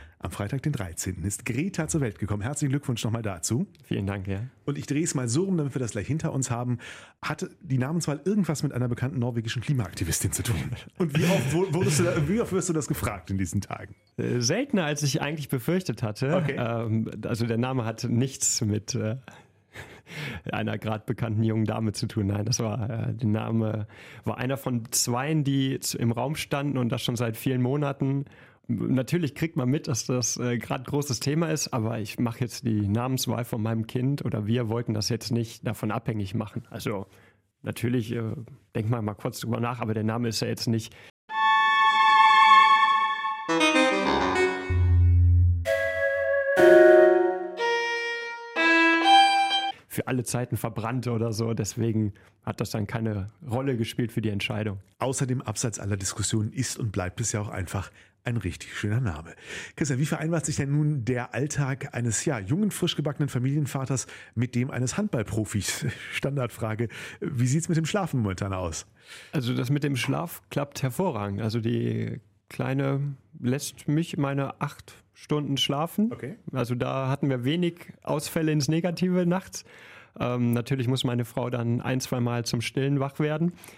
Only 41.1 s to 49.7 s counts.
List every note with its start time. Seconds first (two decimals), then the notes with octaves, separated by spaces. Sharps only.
41.33 A5 C#6
43.48 E3
43.60 D#4
43.75 C4
43.91 G3
44.05 C#2
44.20 F#2
44.35 F#4
44.70 F2
45.66 C#5 E5
46.57 F#3 F4 D#5 F#5
47.58 A#4
48.56 E4
49.03 G5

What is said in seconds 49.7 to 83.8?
für alle Zeiten verbrannt oder so. Deswegen hat das dann keine Rolle gespielt für die Entscheidung. Außerdem, abseits aller Diskussionen, ist und bleibt es ja auch einfach ein richtig schöner Name. Christian, wie vereinbart sich denn nun der Alltag eines ja, jungen, frisch gebackenen Familienvaters mit dem eines Handballprofis? Standardfrage. Wie sieht es mit dem Schlafen momentan aus? Also das mit dem Schlaf klappt hervorragend. Also die Kleine lässt mich meine acht Stunden schlafen. Okay. Also da hatten wir wenig Ausfälle ins Negative nachts. Ähm, natürlich muss meine Frau dann ein, zwei Mal zum Stillen wach werden.